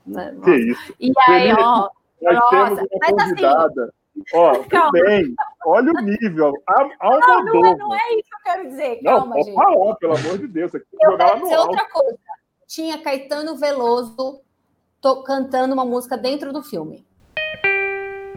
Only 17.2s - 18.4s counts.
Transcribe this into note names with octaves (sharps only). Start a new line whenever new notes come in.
D#5
G4